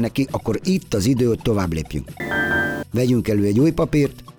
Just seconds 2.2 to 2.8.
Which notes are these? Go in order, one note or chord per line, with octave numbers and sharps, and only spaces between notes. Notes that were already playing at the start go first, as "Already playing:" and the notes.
Already playing: A6 B6 C7
G6
G6